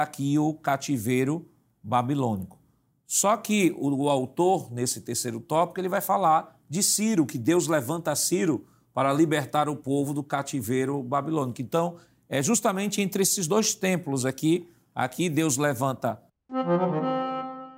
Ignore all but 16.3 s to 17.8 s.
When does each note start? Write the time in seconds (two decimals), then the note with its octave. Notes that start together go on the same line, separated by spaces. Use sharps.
16.52 C4
16.64 F3
16.76 F#3
16.88 D#3
17.00 C4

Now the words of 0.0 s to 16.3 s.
aqui o cativeiro babilônico. Só que o, autor, nesse terceiro tópico, ele vai falar de Ciro, que Deus levanta Ciro para libertar o povo do cativeiro babilônico. Então, é justamente entre esses dois templos aqui, aqui Deus levanta